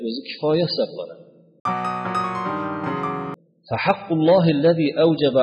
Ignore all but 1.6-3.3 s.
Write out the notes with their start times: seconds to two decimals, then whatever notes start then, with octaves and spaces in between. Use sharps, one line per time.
1.65 B2 F#3 D6
1.85 D#6
2.05 A#2 F#3
2.15 D#6
2.24 C#6
2.35 C6
2.45 G2 D#3 G3
2.84 E2 C#3 F#3 C6
3.03 D6